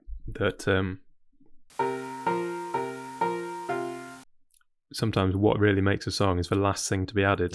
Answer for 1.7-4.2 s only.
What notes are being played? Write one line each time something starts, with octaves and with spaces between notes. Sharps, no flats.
C3 A#4
F3 A#4
C3 A#4
F3 A#4
C3 F4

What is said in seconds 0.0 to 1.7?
That um,